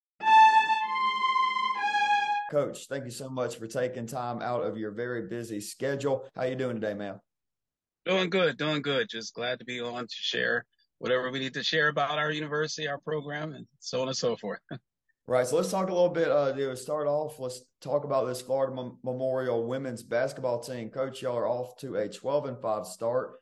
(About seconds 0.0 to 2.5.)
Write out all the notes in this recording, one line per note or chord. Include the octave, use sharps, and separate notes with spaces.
A5
C6
G#5